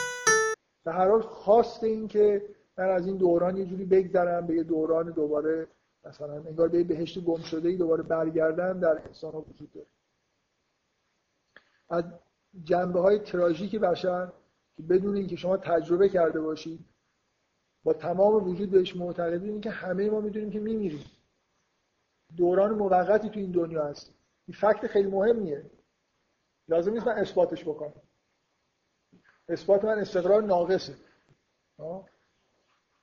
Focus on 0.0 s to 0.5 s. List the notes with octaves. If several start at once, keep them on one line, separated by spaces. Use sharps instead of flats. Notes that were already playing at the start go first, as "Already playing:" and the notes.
Already playing: B4
A4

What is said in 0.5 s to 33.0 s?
به هر حال خواست این که من از این دوران یه جوری بگذرم به یه دوران دوباره مثلا انگار به بهشت گم شده ای دوباره برگردن در انسان ها وجود داره. از جنبه های تراژیک بشر که بدون اینکه شما تجربه کرده باشید با تمام وجود بهش معتقدین که همه ما می‌دونیم که میمیریم. دوران موقتی تو این دنیا هست. این فکت خیلی مهمیه. لازم نیست من اثباتش بکنم. اثبات من استقرار ناقصه.